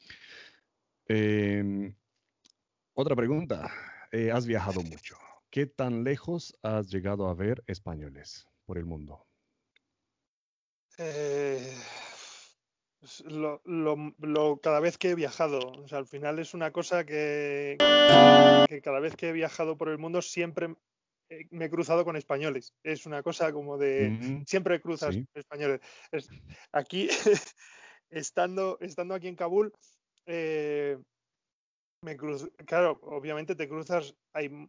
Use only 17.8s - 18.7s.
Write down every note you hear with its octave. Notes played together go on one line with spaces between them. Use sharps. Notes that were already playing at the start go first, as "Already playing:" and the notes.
Already playing: G3 B3 D4 F#4 A4
C#3 F#3 B3